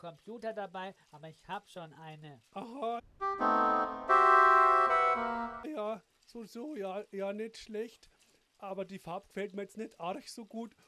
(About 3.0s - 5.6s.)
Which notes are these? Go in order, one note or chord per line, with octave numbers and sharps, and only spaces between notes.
G4
A3 B3 C4 D#4
F#4 G4 C5 E5
B4 E5 F#5
A#3